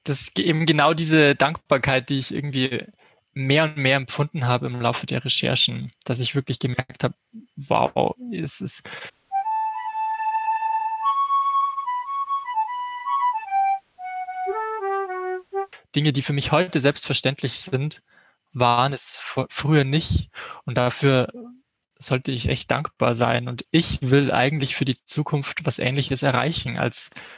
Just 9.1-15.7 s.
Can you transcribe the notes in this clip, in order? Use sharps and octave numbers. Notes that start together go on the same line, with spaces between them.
G5
A5
B5
A5
C#6
C#6
B5
C#6
C#6
B5
A5
B5
C#6
B5
A5
G5
F#5
F#5
G4
A4
G4
F#4
G4